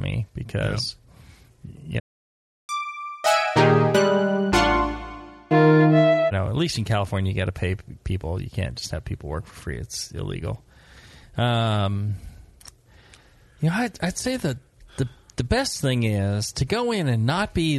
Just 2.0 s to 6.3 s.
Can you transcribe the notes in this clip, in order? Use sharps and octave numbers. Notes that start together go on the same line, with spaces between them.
D6
D#5 E5 F#5 G#5 E6 D7
A#2 D#3 D#4 G4 G#4
G3 G#3 F#6
A1 D4 F4 F#5 C6 C#6
D#3 F4 A#4
E5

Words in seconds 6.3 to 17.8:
know, at least in California, you got to pay people. You can't just have people work for free; it's illegal. Um, you know, I'd, I'd say that the the best thing is to go in and not be